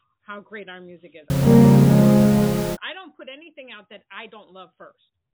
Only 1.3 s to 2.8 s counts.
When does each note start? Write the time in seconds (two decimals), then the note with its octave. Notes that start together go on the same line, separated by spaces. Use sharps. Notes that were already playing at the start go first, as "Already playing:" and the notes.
Already playing: F2 C#3
1.43 G3 A#3
1.84 F3 G#3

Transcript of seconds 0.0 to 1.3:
how great our music is.